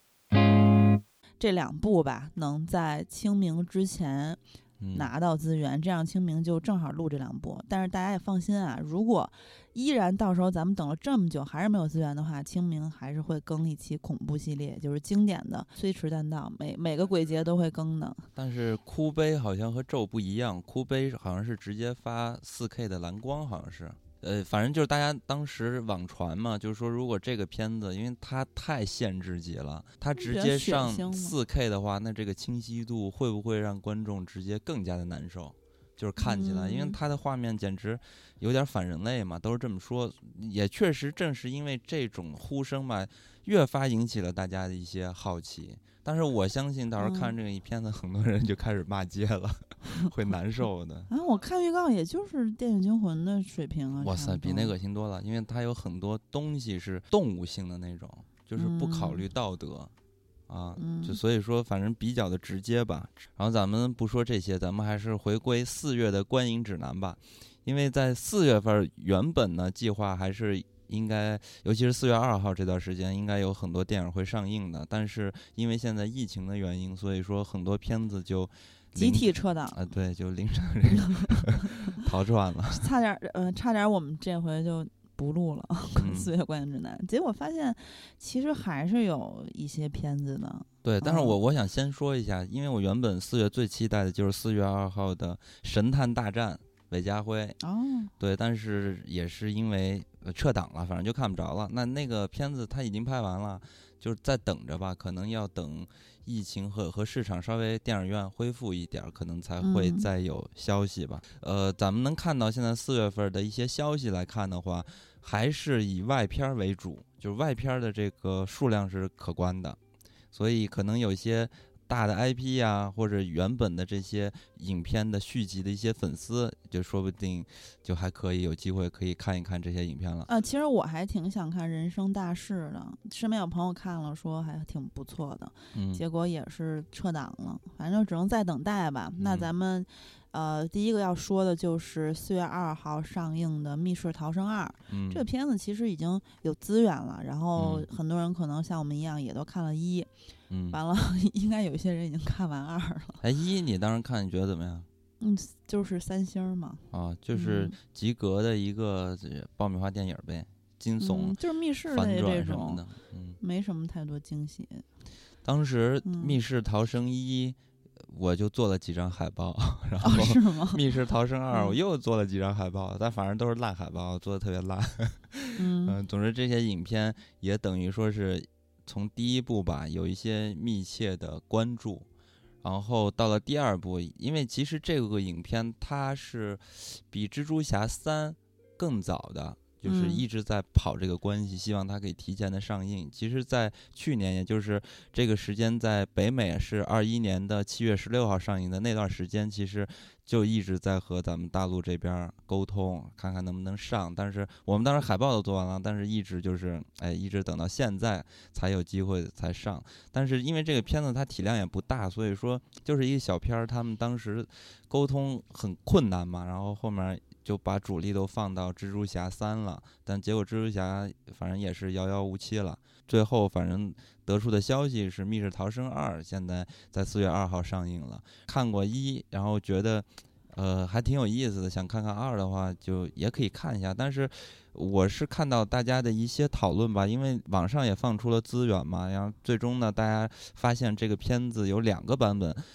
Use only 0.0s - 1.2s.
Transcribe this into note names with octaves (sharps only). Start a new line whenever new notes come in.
G#2 G#3 C#4 F4